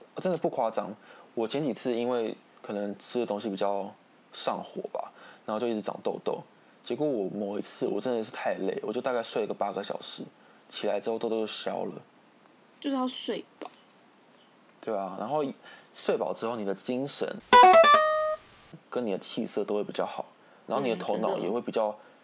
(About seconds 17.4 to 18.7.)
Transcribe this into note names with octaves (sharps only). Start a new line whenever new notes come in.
B4
F#4
E5
D5
D#5